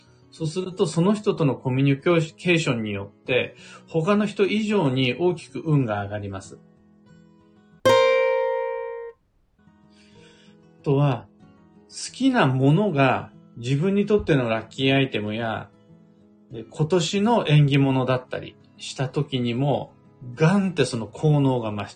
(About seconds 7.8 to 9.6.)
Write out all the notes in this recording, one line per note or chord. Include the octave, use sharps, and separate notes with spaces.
A#4 C5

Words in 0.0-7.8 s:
そうすると、その人とのコミュニケーションによって、他の人以上に大きく運が上がります。